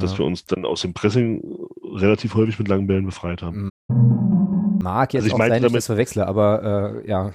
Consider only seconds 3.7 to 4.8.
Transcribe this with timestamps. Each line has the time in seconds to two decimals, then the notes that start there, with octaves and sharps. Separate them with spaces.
3.90 B2 G#3 A#3
4.11 F#3 G#3
4.32 F3 G3
4.53 F#3 G#3